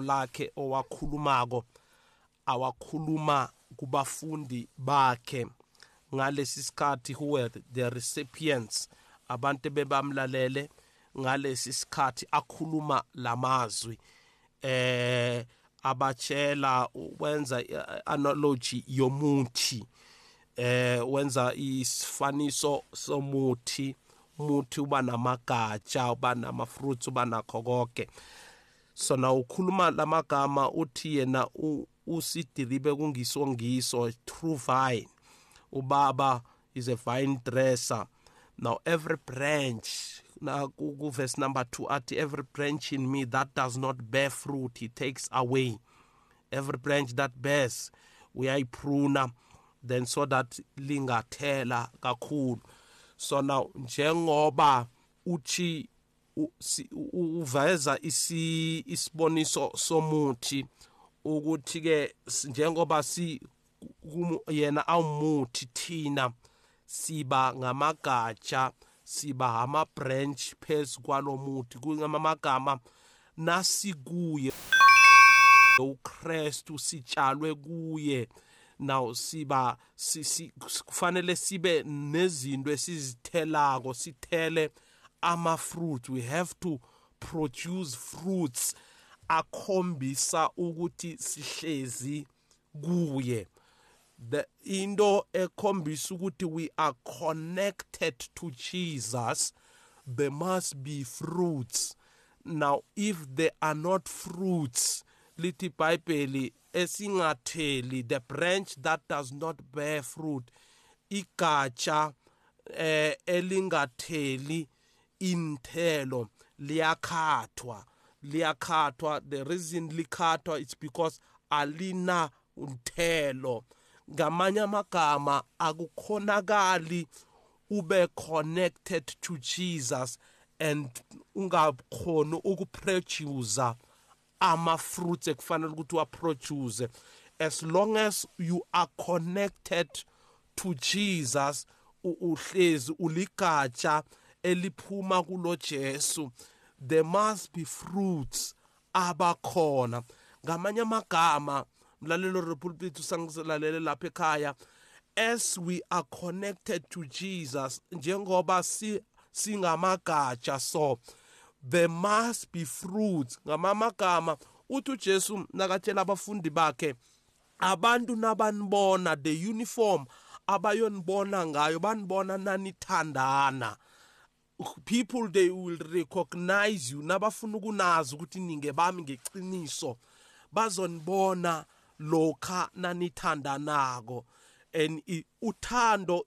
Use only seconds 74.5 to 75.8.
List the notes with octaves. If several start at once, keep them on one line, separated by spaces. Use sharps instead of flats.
G6
C#6
D7
E7
C#7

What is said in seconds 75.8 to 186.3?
uKristu sitshalwe kuye now siba kufanele sibe nezinto esizithelako sithele ama fruit we have to produce fruits akhombisa ukuthi sihlezi kuye. The into ekhombisa ukuthi we are connected to Jesus there must be fruits. Now if there are not fruits lithi iBhayibheli esingatheli the branch that does not bear fruit igatsha eh elingatheli inthelo liyakhathwa. Liyakhathwa the reason likhathwa it's because alina unthelo ngamanye amagama akukhonakali ube connected to Jesus and ungakhona ukuproduce ama fruits ekufanele ukuthi waproduce as long as you are connected to Jesus uhlezi uligatsha eliphuma kulo Jesu there must be fruits abakhona. Ngamanye amagama mlalelo repulpit usangiselalele lapha ekhaya as we are connected to Jesus njengoba si singamagatsha so there must be fruits. Ngamamagama uthi uJesu nakatshela abafundi bakhe abantu nabanibona the uniform abayonibona ngayo banibona nanithandana. People they will recognize you nabafuna ukunazi ukuthi ninge bami ngeqiniso bazonibona lokha nanithandanako. And uthando